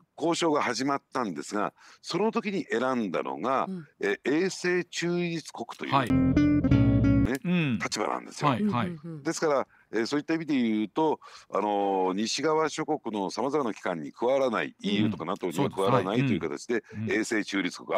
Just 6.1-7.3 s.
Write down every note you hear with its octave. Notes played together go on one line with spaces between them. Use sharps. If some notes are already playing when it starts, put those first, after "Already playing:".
Already playing: F1 D#2 C#3 C4
D4
C4
B1 A2 C#4
C#4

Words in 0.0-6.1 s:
交渉が始まったんですがその時に選んだのが、うん、え永世中立国というね、はい。